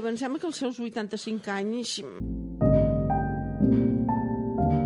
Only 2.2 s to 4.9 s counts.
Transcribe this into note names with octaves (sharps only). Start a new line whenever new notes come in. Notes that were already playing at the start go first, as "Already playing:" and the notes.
Already playing: A1 A2 F3 A3 C4
A1 G2 D3 A3 C4 D#5
G5
C2 A#2 A3 C4
A5
D#2 D3 G3 F5